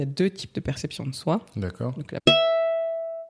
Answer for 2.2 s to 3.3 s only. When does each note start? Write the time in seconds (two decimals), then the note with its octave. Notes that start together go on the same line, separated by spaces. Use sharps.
2.27 E5